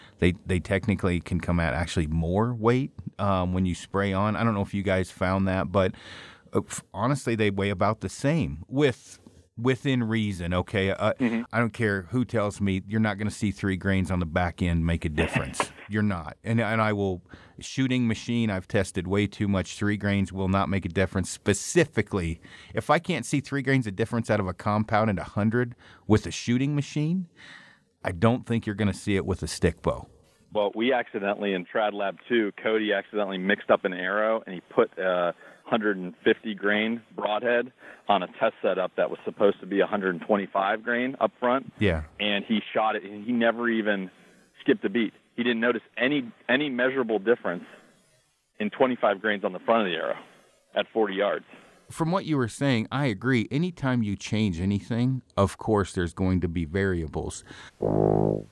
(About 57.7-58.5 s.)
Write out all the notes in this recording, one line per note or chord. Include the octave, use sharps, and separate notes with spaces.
G#1